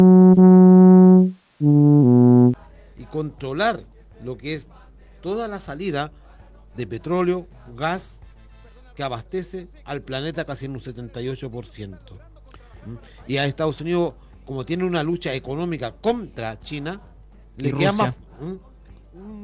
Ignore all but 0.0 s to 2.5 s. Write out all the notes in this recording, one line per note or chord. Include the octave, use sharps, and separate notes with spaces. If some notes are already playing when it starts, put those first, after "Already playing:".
Already playing: F#3
F#3
D3
B2